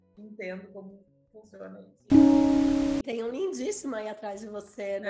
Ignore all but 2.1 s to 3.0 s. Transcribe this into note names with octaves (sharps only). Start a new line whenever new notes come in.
C#4 D#4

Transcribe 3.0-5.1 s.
Tem um lindíssimo aí atrás de você, né?